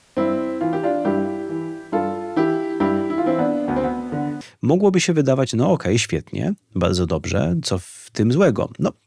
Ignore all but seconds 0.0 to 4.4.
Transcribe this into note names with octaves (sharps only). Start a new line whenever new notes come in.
G2 C4 E4
E3 F4
G4
D4 F4
G2 E4 G4
E3
G2 F4 A4
E3 E4 G4
G2 E4 G4
E4
F4
E3 C4 E4
B3 D4
D2 B3
C4
B3
D3